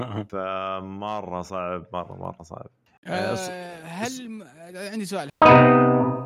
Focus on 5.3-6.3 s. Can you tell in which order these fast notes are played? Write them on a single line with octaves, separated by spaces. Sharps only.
D#4 B3 C3